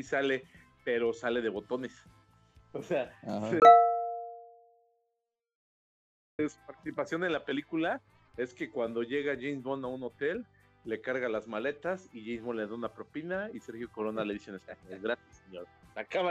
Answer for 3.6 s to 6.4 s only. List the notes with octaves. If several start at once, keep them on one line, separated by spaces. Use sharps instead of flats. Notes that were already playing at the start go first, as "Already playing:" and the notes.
A#4 F5